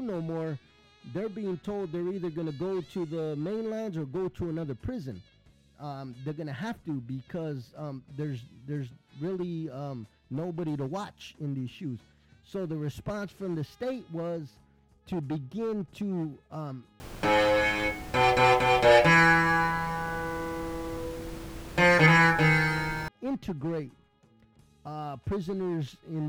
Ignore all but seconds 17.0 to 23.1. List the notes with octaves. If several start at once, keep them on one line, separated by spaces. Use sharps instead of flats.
G#2
B2
B2
B2
A#2
E3
F3
D#3
E3
D#3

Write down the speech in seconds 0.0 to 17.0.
no more, they're being told they're either going to go to the mainlands or go to another prison. Um, they're going to have to because um, there's there's really um, nobody to watch in these SHUs. So the response from the state was to begin to um,